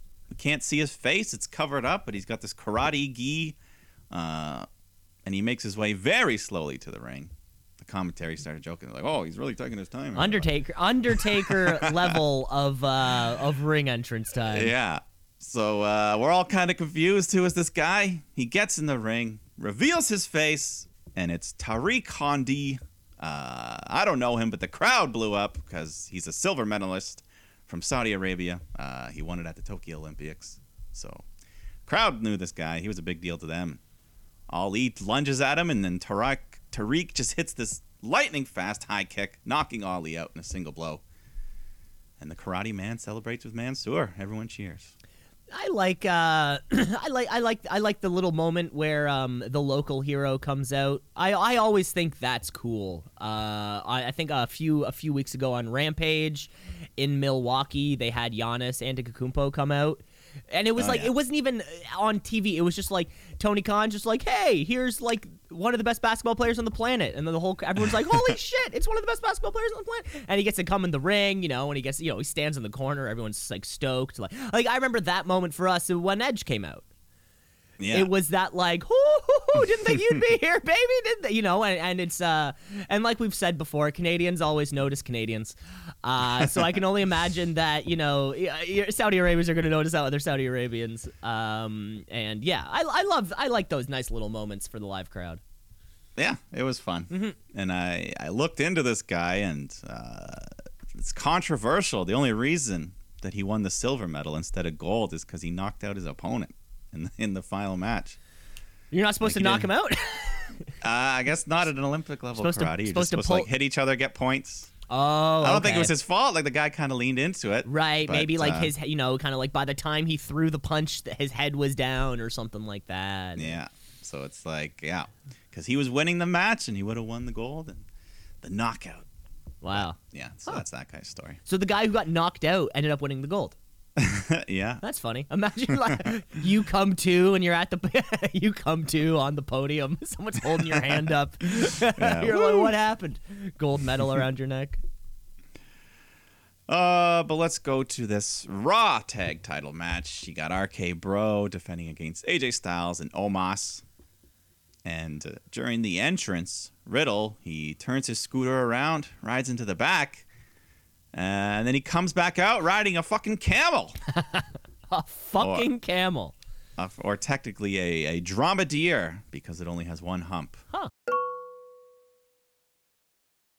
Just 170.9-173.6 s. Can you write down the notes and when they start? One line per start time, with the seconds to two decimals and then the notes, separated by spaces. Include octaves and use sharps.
171.08 B4 C#6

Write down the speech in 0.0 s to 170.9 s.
We can't see his face; it's covered up, but he's got this karate gi, uh, and he makes his way very slowly to the ring. The commentary started joking, like, "Oh, he's really taking his time." Undertaker, Undertaker level of uh, of ring entrance time. Yeah. So uh, we're all kind of confused. Who is this guy? He gets in the ring, reveals his face, and it's Tariq Hamedi. Uh, I don't know him, but the crowd blew up because he's a silver medalist from Saudi Arabia. Uh, he won it at the Tokyo Olympics. So crowd knew this guy. He was a big deal to them. Ali lunges at him, and then Tariq, Tariq just hits this lightning fast high kick, knocking Ali out in a single blow. And the Karate Man celebrates with Mansoor. Everyone cheers. I like uh I like I like I like the little moment where um the local hero comes out. I I always think that's cool. Uh I, I think a few a few weeks ago on Rampage in Milwaukee they had Giannis and Antetokounmpo come out And it was Oh, like yeah. it wasn't even on TV. It was just like Tony Khan, just like, hey, here's like one of the best basketball players on the planet, and then the whole everyone's like, holy shit, it's one of the best basketball players on the planet. And he gets to come in the ring, you know, and he gets, you know, he stands in the corner. Everyone's like stoked. Like, like I remember that moment for us when Edge came out. Yeah. It was that like, didn't think you'd be here, baby, didn't they? You know, and, and it's uh, and like we've said before, Canadians always notice Canadians. Uh, so I can only imagine that you know y- Saudi Arabians are going to notice other Saudi Arabians. Um, and yeah, I, I love, I like those nice little moments for the live crowd. yeah, it was fun. Mm-hmm. And I, I looked into this guy, and uh, it's controversial. The only reason that he won the silver medal instead of gold is because he knocked out his opponent in the, in the final match. You're not supposed Like to knock did. him out. Uh, I guess not at an Olympic level Supposed to- karate. You're supposed just to supposed to like hit each other, get points. oh, I don't think it was his fault. Like the guy kind of leaned into it. Right, but, maybe like uh, his, you know, kind of like by the time he threw the punch, his head was down or something like that. Yeah. So it's like, yeah, because he was winning the match and he would have won the gold and the knockout. Wow. Yeah. So Huh. that's that guy's story. So the guy who got knocked out ended up winning the gold. yeah. That's funny. Imagine like you come to and you're at the you come to on the podium. Someone's holding your hand up. you're like, what happened? Gold medal around your neck. Uh, but let's go to this Raw tag title match. You got RK Bro defending against AJ Styles and Omos. And uh, during the entrance, Riddle he turns his scooter around, rides into the back, and then he comes back out riding a fucking camel, A fucking camel. uh, or technically a, a dromedary because it only has one hump Huh.